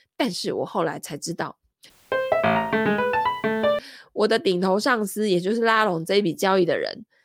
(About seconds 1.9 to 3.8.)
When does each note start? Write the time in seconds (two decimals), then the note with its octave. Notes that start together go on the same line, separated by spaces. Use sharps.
2.12 C5
2.32 E5
2.44 A1
2.56 A#5
2.73 A3
2.86 G#3
2.98 B4
3.13 A5
3.25 B5
3.44 A3
3.63 D5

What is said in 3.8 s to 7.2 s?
我的顶头上司，也就是拉拢这一笔交易的人。